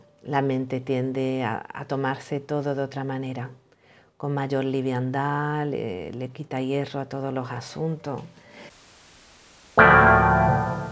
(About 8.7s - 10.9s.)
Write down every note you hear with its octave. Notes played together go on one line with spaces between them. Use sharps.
D2 A2 F3 A3 A#3 D5